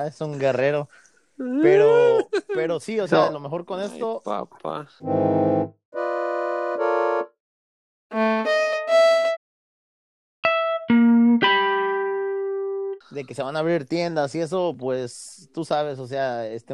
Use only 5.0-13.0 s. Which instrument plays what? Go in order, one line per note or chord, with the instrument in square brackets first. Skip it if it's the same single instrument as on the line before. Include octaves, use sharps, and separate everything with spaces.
[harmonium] G#2 D#3 E3 C4
F4 B4 D5 D#5
F4 A4 A#4 C#5 D5
[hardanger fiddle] A3
D#5
E5
[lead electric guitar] E5
A#3
G4 B5